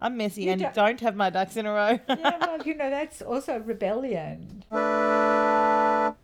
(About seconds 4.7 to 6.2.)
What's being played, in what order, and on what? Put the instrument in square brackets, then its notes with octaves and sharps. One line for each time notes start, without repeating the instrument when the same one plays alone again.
[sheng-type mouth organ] A3 D4 B4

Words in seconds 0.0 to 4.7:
I'm messy You and don't- don't have my ducks in a row. Yeah, well, you know, that's also rebellion